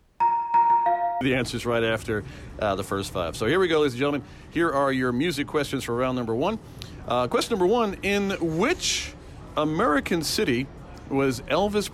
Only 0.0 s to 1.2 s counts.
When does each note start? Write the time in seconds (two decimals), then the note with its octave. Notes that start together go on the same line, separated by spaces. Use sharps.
0.20 A#5
0.54 A#5
0.70 A#5
0.86 F5